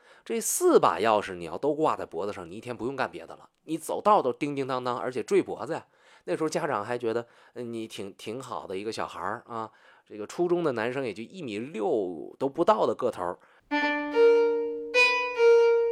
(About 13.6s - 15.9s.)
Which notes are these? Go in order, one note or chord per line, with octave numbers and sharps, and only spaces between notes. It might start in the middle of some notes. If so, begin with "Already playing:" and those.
D4
A#4
B4
A#4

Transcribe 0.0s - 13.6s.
这四把钥匙你要都挂在脖子上，你一天不用干别的了，你走道都叮叮当当，而且坠脖子呀。那时候家长还觉得你挺挺好的一个小孩啊。这个初中的男生也就一米六都不到的个头，